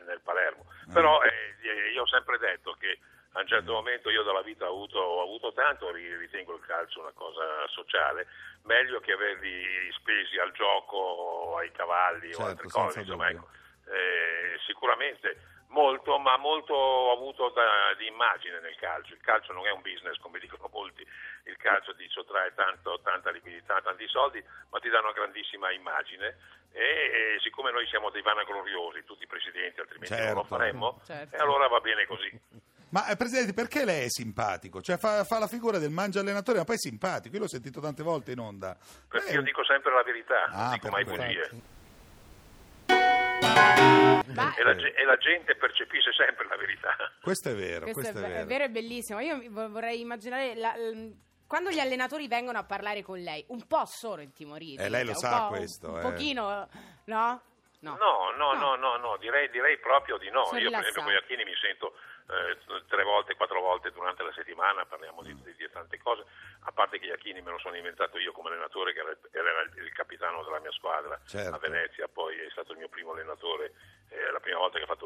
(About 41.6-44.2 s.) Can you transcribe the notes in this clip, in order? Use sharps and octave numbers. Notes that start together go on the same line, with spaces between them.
F#4 B4
A3 B3 D4
G3 F#5 G#5 C6
C3 A3 D#4 F#4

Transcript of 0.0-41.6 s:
nel Palermo. Ah. Però eh, io ho sempre detto che a un certo momento io dalla vita ho avuto, ho avuto tanto, ri- ritengo il calcio una cosa sociale, meglio che averli spesi al gioco, ai cavalli Certo, o altre cose. Insomma, ecco. Eh, sicuramente molto, ma molto ho avuto da- di immagine nel calcio. Il calcio non è un business come dicono molti, il calcio ti sottrae tanto, tanta liquidità, tanti soldi, ma ti dà una grandissima immagine. E, e siccome noi siamo dei vanagloriosi, tutti i presidenti, altrimenti non lo Certo. faremmo, Certo. e allora va bene così. Ma eh, Presidente, perché lei è simpatico? Cioè fa, fa la figura del mangia allenatore, ma poi è simpatico. Io l'ho sentito tante volte in onda. Perché Eh, io dico sempre la verità, Ah, non dico mai bugie.